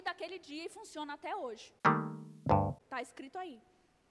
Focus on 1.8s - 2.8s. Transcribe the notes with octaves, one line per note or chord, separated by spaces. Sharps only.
D#3 G3 A3 A#3
D2 G2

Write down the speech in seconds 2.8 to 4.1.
Está escrito aí.